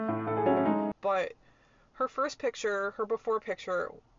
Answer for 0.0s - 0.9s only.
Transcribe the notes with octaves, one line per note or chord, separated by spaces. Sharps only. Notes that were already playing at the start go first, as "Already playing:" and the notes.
Already playing: A3
A2
A2 A4
G#4
F#3 C#4
C#4
G#3 D#4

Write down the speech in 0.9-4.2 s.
But her first picture, her before picture,